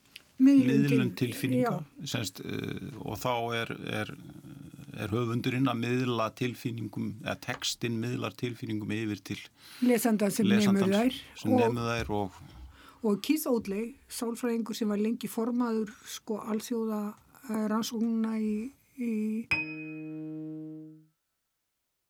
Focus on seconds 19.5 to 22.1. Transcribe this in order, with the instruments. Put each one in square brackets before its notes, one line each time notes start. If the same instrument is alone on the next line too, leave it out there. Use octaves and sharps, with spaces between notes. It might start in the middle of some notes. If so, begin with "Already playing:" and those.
[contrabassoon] D#3 [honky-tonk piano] D#7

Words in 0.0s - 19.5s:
miðlun tilfinninga semst, uh, og þá er, er, er höfundurinn að miðla tilfinningum, eða textin miðlar tilfinningum yfir til lesandar sem nefnur þær og, og og Keith Oldley, sálfræðingur sem var lengi formaður sko alþjóða eh, rannsóknuna í, í